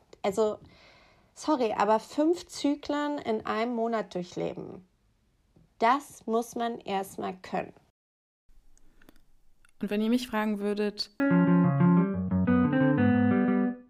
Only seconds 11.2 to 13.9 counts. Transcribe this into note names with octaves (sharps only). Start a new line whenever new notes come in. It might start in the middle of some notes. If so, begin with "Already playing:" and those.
Already playing: C#4
F3
F3
C#3
F3
G3
F#2
F#2
F#2 B3
D3
C4
D3
G#2 B3
G#2
G3
G3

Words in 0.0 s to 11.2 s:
also, sorry, aber fünf Zyklen in einem Monat durchleben, das muss man erstmal können. Und wenn ihr mich fragen würdet,